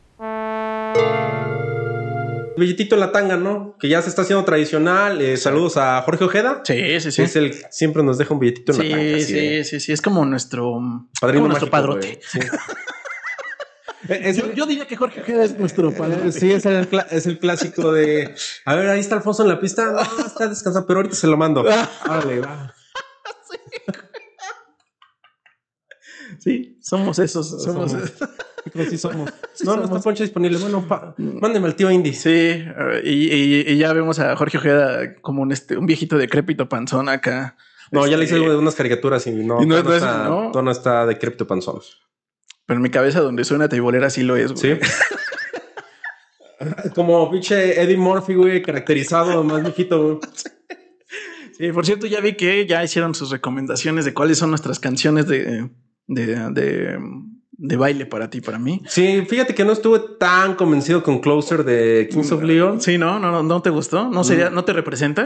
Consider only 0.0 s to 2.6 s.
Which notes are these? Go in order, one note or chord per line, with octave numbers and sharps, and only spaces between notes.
A3
A#2 C#3 A4 A#4 F5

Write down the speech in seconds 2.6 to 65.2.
billetito en la tanga, ¿no? Que ya se está haciendo tradicional. Eh, saludos a Jorge Ojeda. Sí, sí, sí. Es el siempre nos deja un billetito en Sí, la tanga. sí, de- sí, sí, es como nuestro Padrino como nuestro mágico, padrote. Sí. Es- Yo, yo diría que Jorge Ojeda es nuestro padrote. Sí, es el, es el clásico de. A ver, ahí está Alfonso en la pista. No, está descansando, pero ahorita se lo mando. Vale, va. Sí, somos esos, somos. Somos. Pero sí somos. Sí no, no somos. está Poncho disponible. Bueno, pa- mándeme al tío Indy. Sí, y, y- y ya vemos a Jorge Ojeda como un, este, un viejito decrépito panzón acá. No, ya le Este, hice unas caricaturas y no, Y no- no, no es- está, no. no está de cripto panzón. Pero en mi cabeza, donde suena teibolera, sí lo es. Sí. güey. Como pinche Eddie Murphy, güey, caracterizado, más viejito, güey. Sí, por cierto, ya vi que ya hicieron sus recomendaciones de cuáles son nuestras canciones de, de, de, de baile para ti, para mí. Sí, fíjate que no estuve tan convencido con Closer de Kings of Leon. Sí, no, no, no, no te gustó, no sería, no te representa.